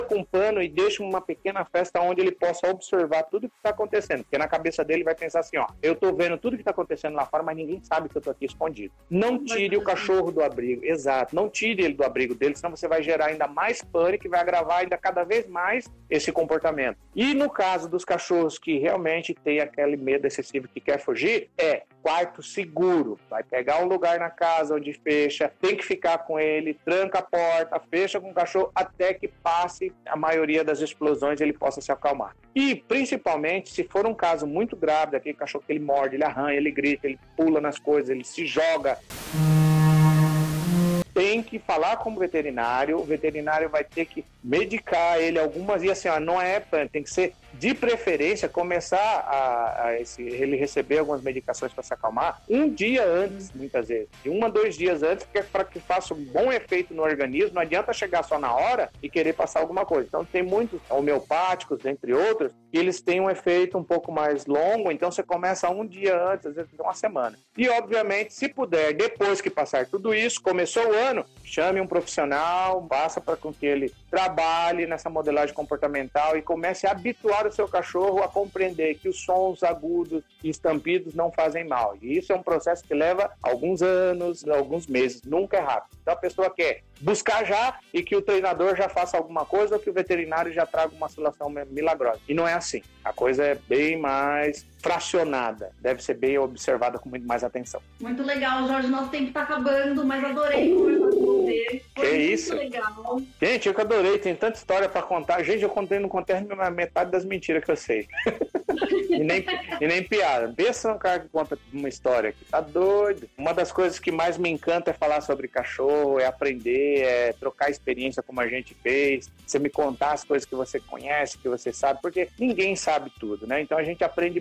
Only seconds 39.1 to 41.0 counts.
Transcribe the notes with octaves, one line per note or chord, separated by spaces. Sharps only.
D#3
F3